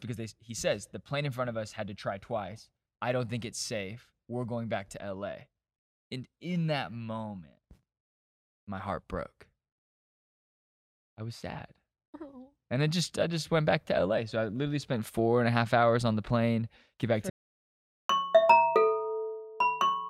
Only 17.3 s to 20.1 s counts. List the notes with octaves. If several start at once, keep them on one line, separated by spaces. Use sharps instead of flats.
C#6
E5
A#5
A4
B5
C#6